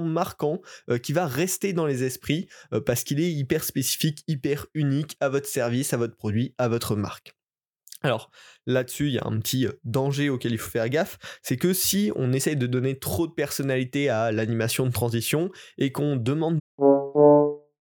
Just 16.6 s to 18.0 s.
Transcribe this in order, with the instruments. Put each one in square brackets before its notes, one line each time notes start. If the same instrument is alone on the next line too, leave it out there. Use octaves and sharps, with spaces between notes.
[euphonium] C#3
D3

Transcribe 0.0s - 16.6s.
marquant euh, qui va rester dans les esprits parce qu'il est hyper spécifique, hyper unique à votre service, à votre produit, à votre marque. Alors là-dessus, il y a un petit euh, danger auquel il faut faire gaffe, c'est que si on essaye de donner trop de personnalité à l'animation de transition et qu'on demande